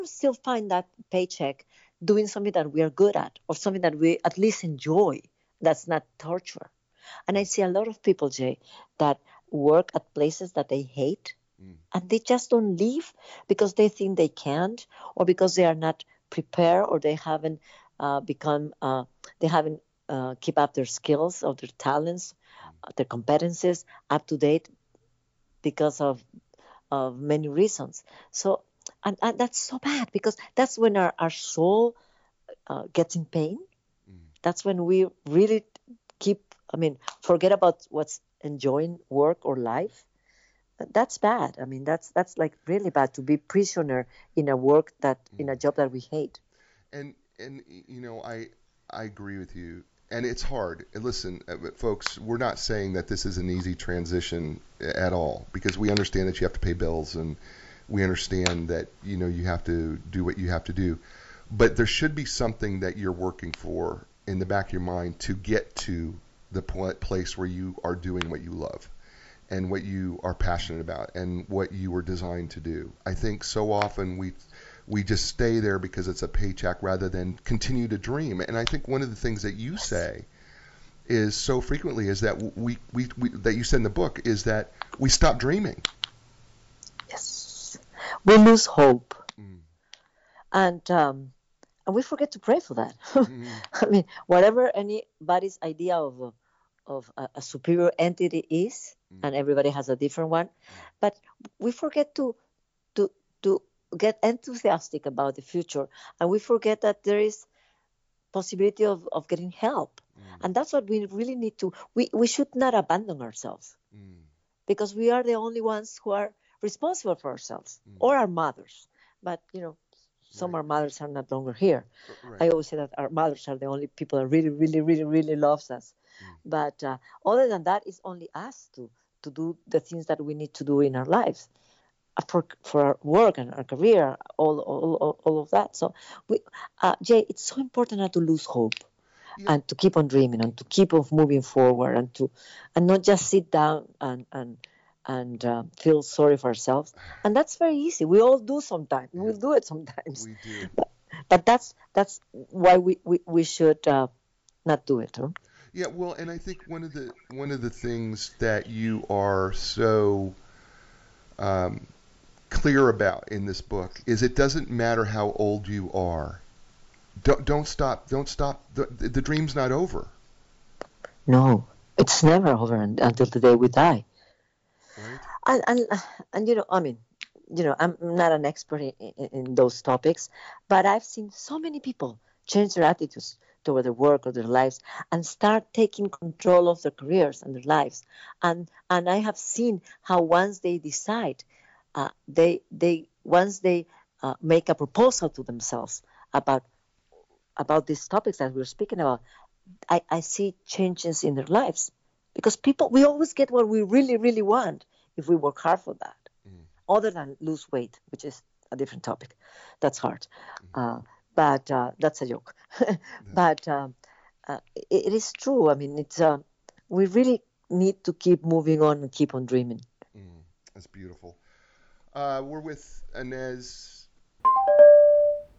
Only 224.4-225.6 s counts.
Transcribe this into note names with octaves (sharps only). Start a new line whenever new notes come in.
C6
G5
D5
D5